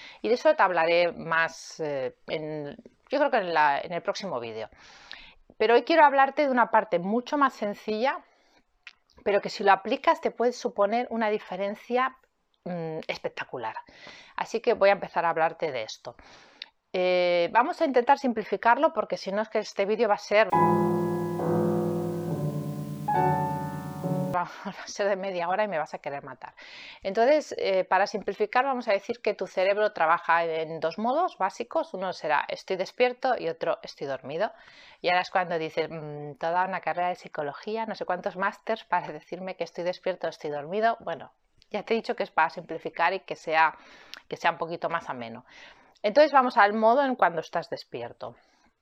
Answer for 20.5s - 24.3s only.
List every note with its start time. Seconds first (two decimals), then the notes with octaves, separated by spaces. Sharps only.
20.52 A1 G#2 F3 G#5 B5
21.39 A1 G#2 F3
22.27 G#1 F#2 D3
23.08 G#5
23.14 G#1 F#2 D3 F#5 A5
24.02 F#1 F#2 D3 F#3